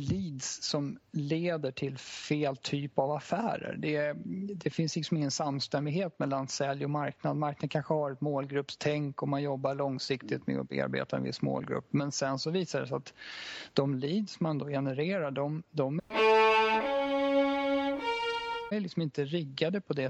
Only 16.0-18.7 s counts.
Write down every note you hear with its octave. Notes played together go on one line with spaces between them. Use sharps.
A3
C#4
A#4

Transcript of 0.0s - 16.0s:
leads som leder till fel typ av affärer. Det, det finns liksom ingen samstämmighet mellan sälj och marknad. Marknaden kanske har ett målgruppstänk och man jobbar långsiktigt med att bearbeta en viss målgrupp. Men sen så visar det sig att de leads man då genererar de, de